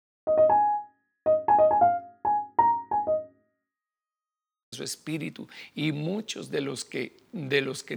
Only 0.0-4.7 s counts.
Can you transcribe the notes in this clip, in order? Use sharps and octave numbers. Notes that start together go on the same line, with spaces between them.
D#5
D#5
G#5
D#5
G#5
D#5
G#5
F5
G#5
A#5
G#5
D#5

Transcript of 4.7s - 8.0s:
su espíritu y muchos de los que de los que